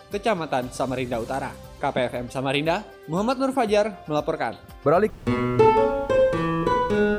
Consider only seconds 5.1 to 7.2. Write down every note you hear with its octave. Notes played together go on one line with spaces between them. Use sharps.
B2
A4
C#4
C5
E3
B4
G#3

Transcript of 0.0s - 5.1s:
Kecamatan Samarinda Utara. KPFM Samarinda, Muhammad Nur Fajar melaporkan. Beralih